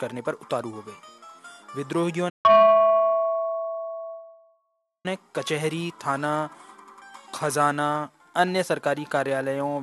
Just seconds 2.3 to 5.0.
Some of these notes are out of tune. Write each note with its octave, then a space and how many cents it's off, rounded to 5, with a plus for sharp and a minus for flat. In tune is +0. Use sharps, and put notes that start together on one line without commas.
E5 +0 C#6 +0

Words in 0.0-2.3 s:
करने पर उतारू हो गए। विद्रोहियों